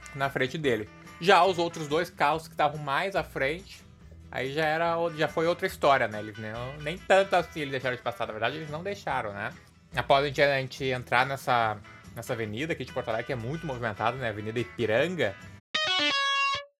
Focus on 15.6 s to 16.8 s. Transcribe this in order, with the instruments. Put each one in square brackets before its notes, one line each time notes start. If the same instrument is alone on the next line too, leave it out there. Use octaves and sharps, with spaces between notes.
[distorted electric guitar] D#5
F#4
D4
C#5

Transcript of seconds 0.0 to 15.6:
na frente dele. Já os outros dois carros que estavam mais à frente, aí já era já foi outra história, né? Eles não, nem tanto assim eles deixaram de passar, na verdade eles não deixaram, né? Após a gente, a gente entrar nessa, nessa avenida aqui de Porto Alegre, que é muito movimentada, né? Avenida Ipiranga.